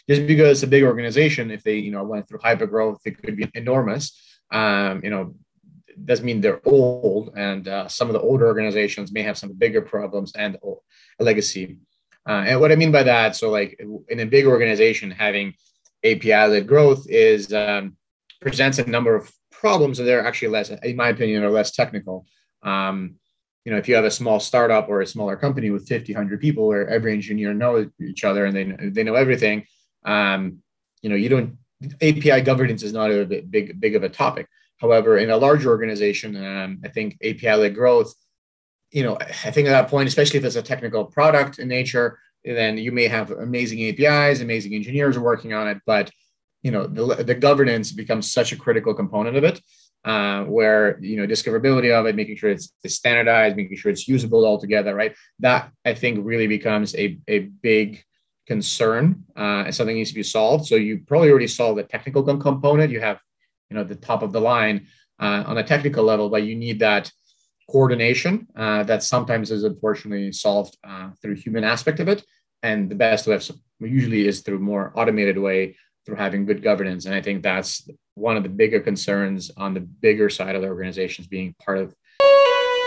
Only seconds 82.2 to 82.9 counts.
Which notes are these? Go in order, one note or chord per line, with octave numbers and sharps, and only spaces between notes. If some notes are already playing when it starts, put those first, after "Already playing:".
Already playing: C#5
B4